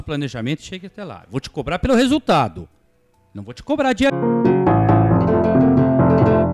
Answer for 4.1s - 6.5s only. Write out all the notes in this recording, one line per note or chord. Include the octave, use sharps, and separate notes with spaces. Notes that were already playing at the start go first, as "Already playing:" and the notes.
Already playing: C#3 F3
A#3
C#3 F#3
A1 C#3
A1 C#3 F3
F1
F#3
F3 A3
F2
F3 A3
C3
F#3 A#3
C3 F3 A3
F1
A3
F#3
F1 F3 A3